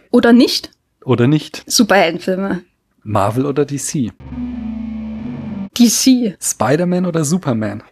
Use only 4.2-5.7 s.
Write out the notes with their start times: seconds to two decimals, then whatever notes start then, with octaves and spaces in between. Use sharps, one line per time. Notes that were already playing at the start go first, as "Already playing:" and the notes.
Already playing: C#2 B2
4.32 B3
4.53 A3
5.18 F#2 C#3 B3
5.34 A3
5.48 G3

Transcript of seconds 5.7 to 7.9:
DC. Spider-Man oder Superman?